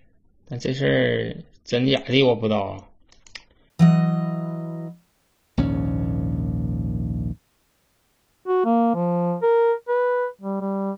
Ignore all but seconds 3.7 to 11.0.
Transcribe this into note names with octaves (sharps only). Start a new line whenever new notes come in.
E3 F#3 D#5
A#1 D#2 G#2 C#4
F#4
A#3
F3
A#4
B4
G3
G3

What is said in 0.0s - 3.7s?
但这事儿真假的我不知道啊。